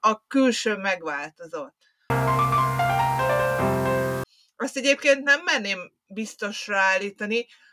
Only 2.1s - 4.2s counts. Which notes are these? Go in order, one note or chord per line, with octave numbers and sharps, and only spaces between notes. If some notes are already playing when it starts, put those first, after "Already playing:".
Already playing: C2 C3 A#3
C6
D6
D6
C6
F5
G5
A#5
C5
D5
C5
F2 C3 G3 C5
C5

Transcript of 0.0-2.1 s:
a külső megváltozott.